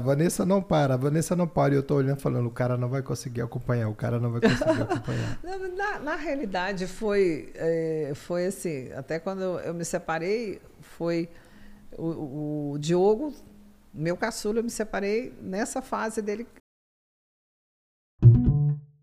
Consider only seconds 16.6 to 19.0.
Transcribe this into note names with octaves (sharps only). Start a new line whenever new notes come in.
A#2
B3
D3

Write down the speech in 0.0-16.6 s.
a Vanessa não para, a Vanessa não para. E eu estou olhando falando, o cara não vai conseguir acompanhar, o cara não vai conseguir acompanhar. na, na, realidade, foi, é, foi assim, até quando eu me separei, foi o, o Diogo, meu caçula, eu me separei nessa fase dele,